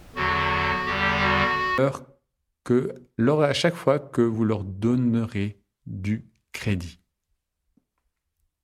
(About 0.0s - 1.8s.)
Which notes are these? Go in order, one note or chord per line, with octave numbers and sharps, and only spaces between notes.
E2 D3 F#3 F#4
E2 D3 G3 G4
F#4